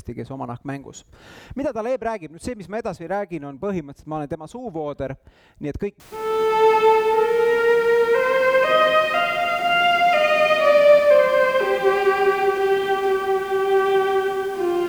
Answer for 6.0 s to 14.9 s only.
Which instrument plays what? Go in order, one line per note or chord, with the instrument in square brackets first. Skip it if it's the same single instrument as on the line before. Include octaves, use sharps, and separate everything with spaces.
[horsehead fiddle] A4
A#4
C5
D#5
F5
F5
D#5
D5
C5
G4
G4
G4
F4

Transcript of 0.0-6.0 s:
eesti keeles, oma nahk mängus. mida Taleb räägib, nüüd see, mis ma edasi räägin, on põhimõtteliselt, ma olen tema suuvooder, nii et kõik,